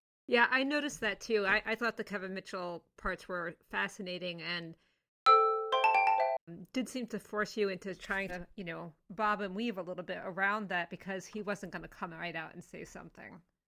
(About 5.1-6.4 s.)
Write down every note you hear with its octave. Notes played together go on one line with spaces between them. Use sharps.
A4 C5 G5 E6
C5 E5 G5 C6
A5
G5
A5
C5 E5 G5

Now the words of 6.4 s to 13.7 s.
did seem to force you into trying to, you know, bob and weave a little bit around that because he wasn't going to come right out and say something.